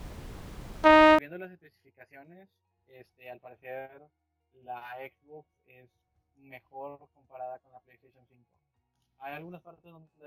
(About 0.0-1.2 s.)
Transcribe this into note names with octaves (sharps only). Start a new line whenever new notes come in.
D#4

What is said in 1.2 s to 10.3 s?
viendo las especificaciones, este, al parecer la Xbox es mejor comparada con la PlayStation 5 hay algunas partes donde